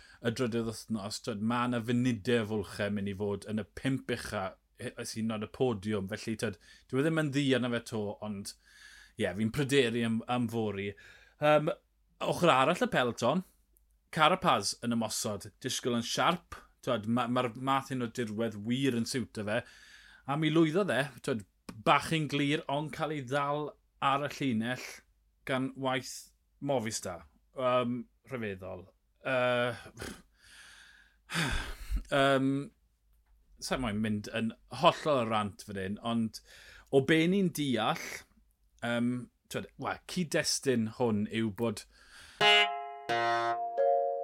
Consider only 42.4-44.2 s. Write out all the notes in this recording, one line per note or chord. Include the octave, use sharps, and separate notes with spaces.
G#3 F5 G#5 C6 E6
A#2
A#4 C#5 F5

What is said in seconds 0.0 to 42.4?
y drydydd wythnos. Mae yna funudau fwlchau mynd i fod yn y pimp ucha E- sy'n nod y podiwm. Felly, tyd, dwi e ddim yn ddi yna fe to, ond ie, yeah, fi'n pryderu am, am fori. Um, ochr arall y pelton, Carapaz yn ymosod, disgwyl yn siarp, mae'r ma, math un o dirwedd wir yn siwt fe, a mi lwyddo dde, twyd, bach yn glir, ond cael ei ddal ar y llinell gan waith Movistar. Um, rhyfeddol. Uh, um, sa'n mwyn mynd yn hollol rant fan hyn, ond o be ni'n deall, um, twed, wa, cyd-destun hwn yw bod